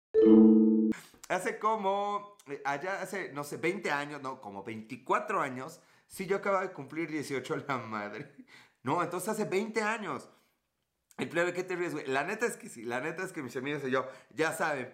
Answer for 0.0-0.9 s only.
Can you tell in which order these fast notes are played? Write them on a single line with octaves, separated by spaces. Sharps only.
A4 A#4 E4 A3 D#4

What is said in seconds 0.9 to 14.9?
Hace como, eh, allá hace, no sé, 20 años, no, como 24 años. Sí, yo acabo de cumplir 18 la madre. No, entonces hace 20 años. El plebe, ¿qué te ríes, güey? La neta es que sí, la neta es que mis amigos y yo, ya saben,